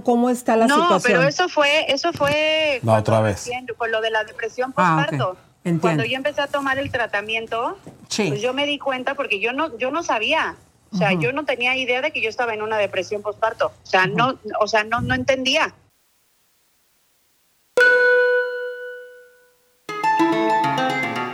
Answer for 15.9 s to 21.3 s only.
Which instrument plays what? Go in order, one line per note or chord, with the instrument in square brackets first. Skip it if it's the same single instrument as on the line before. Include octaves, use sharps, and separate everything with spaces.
[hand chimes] B4 F#6
[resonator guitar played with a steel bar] G#4
A5
E4
A3
A5
C#3
C4
G#4
A#2
B2